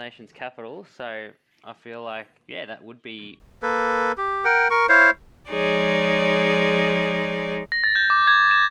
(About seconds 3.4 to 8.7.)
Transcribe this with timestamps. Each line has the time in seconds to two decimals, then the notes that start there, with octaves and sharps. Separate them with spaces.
3.62 A#3 A4 B4
4.18 G4
4.45 A#4 F#5 G5
4.70 A#4 C#6
4.89 E4 C5 C#5 F5
5.51 F3 G#3 D#4 G#4 C#5 D5
7.72 A#6
7.84 A6
7.95 G6
8.10 D6
8.27 G#6
8.51 E7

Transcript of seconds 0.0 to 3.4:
nation's capital. So I feel like, yeah, that would be